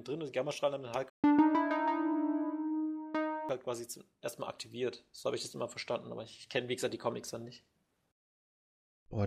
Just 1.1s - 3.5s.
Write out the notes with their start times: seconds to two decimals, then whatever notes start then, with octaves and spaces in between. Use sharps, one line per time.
1.24 D4
1.38 D#4
1.55 E4
1.71 D#4
1.87 D#4
3.14 D#4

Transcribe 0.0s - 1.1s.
drin und die Gammastrahlen haben den Hulk